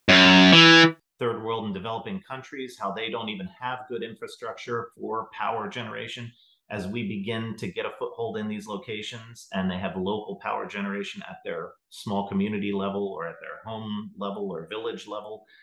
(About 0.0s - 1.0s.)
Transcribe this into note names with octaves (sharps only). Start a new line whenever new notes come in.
F#2
E3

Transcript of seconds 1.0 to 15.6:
third world and developing countries, how they don't even have good infrastructure for power generation, as we begin to get a foothold in these locations and they have local power generation at their small community level or at their home level or village level,